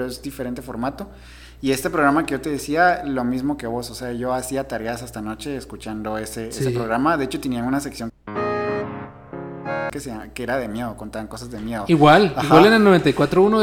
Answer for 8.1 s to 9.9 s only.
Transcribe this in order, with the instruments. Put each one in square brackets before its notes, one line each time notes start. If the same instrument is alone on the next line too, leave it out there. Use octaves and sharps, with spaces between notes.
[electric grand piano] G#2
[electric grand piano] F2 A#2 [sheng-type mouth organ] G#4 D#5 G#5
[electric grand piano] G#2 C#3
C#3 F3
[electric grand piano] A#2 D#3 [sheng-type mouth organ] D#4 C#5 F5 G#5